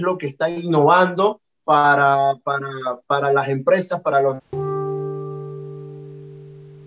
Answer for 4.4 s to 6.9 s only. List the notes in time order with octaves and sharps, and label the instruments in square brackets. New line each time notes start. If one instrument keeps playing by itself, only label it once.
[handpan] D3 G4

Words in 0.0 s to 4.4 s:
lo que está innovando para, para, para las empresas, para los